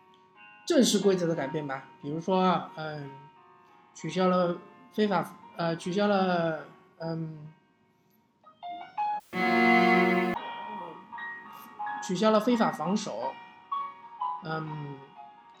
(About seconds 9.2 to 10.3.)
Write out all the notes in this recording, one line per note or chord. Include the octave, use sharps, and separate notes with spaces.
F#3 A#3 F4